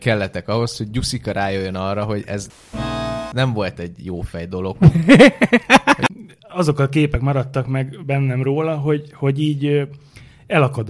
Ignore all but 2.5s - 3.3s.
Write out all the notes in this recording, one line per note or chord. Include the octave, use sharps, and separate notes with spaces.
A#1 C#3 A3 A#3 D#4 C5 F#5 G#5